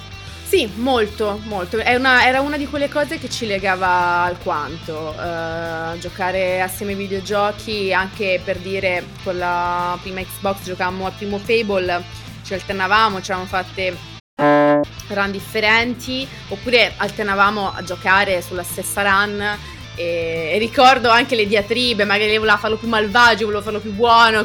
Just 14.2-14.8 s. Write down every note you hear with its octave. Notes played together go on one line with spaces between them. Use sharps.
D3